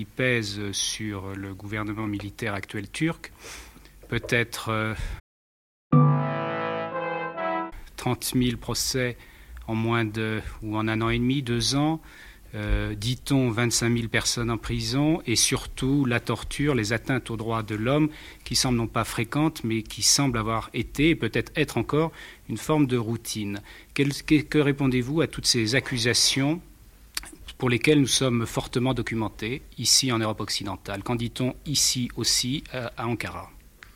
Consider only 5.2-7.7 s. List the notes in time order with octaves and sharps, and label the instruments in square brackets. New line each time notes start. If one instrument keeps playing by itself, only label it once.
[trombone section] A1 A2 E3 [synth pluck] D3 B3 D6
[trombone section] G#1 E3 C5
G#1 F#3 E4